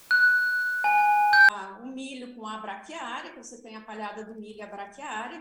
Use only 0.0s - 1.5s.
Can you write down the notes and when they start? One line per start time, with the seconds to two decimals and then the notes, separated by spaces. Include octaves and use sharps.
0.11 F#6
0.84 G#5
1.33 G6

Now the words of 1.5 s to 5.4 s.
o milho com a braquiária, que você tem a palhada do milho e a braquiária,